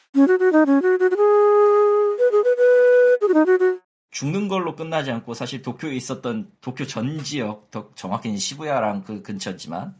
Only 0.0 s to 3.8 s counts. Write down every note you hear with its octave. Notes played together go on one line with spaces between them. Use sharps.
C#4
F#4
F#4
D#4
C#4
F#4
F#4
F#4
G#4
B4
G#4
B4
B4
G#4
F#4
D#4
F#4
F#4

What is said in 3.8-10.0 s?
죽는 걸로 끝나지 않고 사실 도쿄에 있었던 도쿄 전 지역, 더 정확히는 시부야랑 그 근처지만